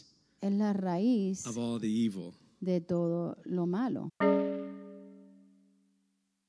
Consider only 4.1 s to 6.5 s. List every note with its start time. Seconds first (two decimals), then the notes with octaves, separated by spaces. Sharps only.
4.20 G3 C#4 G#4 D5